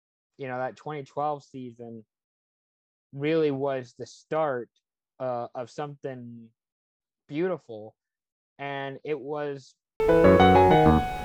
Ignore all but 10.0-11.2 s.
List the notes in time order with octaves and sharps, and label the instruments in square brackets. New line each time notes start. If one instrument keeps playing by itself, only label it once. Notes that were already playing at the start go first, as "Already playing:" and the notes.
Already playing: [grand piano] A4
[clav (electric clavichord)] E3 [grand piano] B4
[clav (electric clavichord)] F#2 [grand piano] C#5
[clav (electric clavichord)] F#2 [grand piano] F#5
[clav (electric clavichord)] F#3 [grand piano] G#5
[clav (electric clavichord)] D#3 [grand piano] F#5
[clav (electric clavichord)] D#2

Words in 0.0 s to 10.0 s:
you know that 2012 season really was the start uh, of something beautiful. And it was,